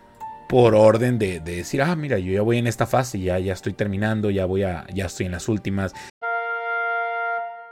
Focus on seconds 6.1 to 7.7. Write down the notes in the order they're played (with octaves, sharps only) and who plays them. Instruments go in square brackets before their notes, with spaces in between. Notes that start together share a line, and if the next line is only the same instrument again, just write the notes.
[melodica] A#4 F5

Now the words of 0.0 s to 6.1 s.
por orden de, decir, ah, mira, yo ya voy en esta fase, ya, ya estoy terminando, ya voy a, ya estoy en las últimas,